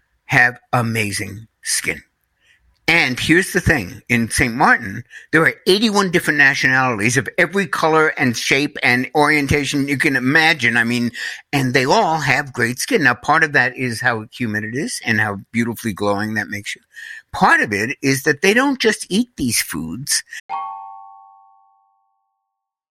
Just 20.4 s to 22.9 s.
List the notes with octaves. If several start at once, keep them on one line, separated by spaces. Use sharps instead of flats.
G5 A5 A#5 C#6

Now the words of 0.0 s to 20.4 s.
have amazing skin. And here's the thing in St. Martin, there are 81 different nationalities of every color and shape and orientation you can imagine. I mean, and they all have great skin. Now, part of that is how humid it is and how beautifully glowing that makes you. Part of it is that they don't just eat these foods,